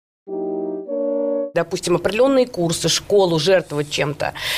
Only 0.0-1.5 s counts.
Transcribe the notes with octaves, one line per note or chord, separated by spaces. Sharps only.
F#3 A#3 D#4 E4 G4
A#3 D4 A#4 C#5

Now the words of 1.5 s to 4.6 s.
допустим, определенные курсы, школу, жертвовать чем-то.